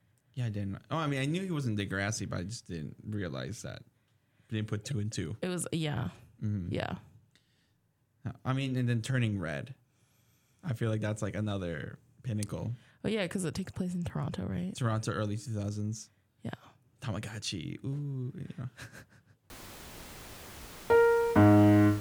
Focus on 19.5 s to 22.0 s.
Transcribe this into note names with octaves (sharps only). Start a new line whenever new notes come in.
A#4
G#2